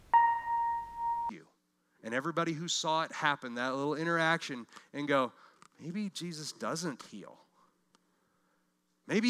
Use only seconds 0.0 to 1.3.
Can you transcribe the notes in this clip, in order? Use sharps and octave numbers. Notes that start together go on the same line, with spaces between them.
A#5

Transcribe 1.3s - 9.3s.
you. And everybody who saw it happen, that little interaction, and go, maybe Jesus doesn't heal. Maybe